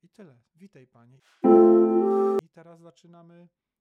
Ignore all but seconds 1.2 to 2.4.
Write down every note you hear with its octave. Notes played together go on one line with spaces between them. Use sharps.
A3 C4 F4
F4
G4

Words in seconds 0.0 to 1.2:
I tyle. Witaj, Panie.